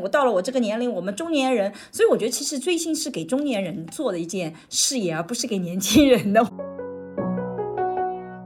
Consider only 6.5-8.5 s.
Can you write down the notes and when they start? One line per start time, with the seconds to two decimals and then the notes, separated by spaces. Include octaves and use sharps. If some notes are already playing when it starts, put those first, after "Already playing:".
Already playing: F#2 C#3
6.59 C#5
6.78 B4
7.18 B1 B2 F#3 C#5
7.37 B4
7.58 G#4
7.77 F#4
7.97 F#4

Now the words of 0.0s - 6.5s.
我到了我这个年龄，我们中年人，所以我觉得其实追星是给中年人做的一件事业，而不是给年轻人的。